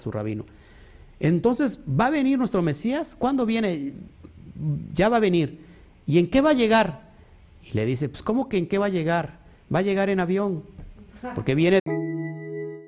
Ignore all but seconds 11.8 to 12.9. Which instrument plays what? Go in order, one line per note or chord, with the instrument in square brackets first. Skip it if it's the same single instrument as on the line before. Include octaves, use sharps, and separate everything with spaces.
[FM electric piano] D#3 E4 G#4 B6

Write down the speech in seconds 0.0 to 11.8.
su rabino, entonces, ¿va a venir nuestro Mesías? ¿Cuándo viene? Ya va a venir. ¿Y en qué va a llegar? Y le dice, pues ¿cómo que en qué va a llegar? Va a llegar en avión, porque viene